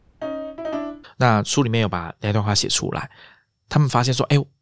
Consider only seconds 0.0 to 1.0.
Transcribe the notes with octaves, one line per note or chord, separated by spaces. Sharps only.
C#4 D#4
E4
D#4
D4 E4